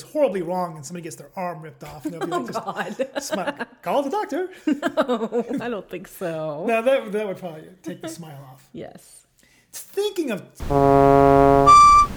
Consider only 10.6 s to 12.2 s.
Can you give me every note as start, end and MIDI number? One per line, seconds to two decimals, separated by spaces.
10.71 11.71 49
11.67 12.01 86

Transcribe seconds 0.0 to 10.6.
horribly wrong and somebody gets their arm ripped off, and they'll be like, just God. smile, call the doctor. I don't think so. No, that that would probably take the smile off. Yes. Thinking of